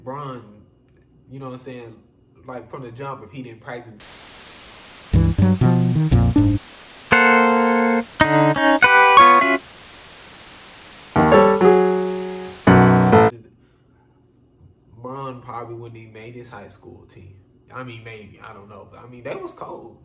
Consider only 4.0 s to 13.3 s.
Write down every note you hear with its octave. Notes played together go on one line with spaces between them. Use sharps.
C#2 G2 E3
G2 F#3
B2 D3 F3
D#3
A#1 F2 A#2
F#1 G#2 D4
A#3 A4 C5 F#5
D3 D#4
C#4 D#4
G4 B4 F#5
B3 F4 C#5 C#6
C#4 F4 F#4 E5
D#2 D#3
G3 A4 C#5
F#3 G#4
B1 F#2 F#5
A1 A4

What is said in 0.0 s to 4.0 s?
Bron, you know what I'm saying? Like from the jump, if he didn't practice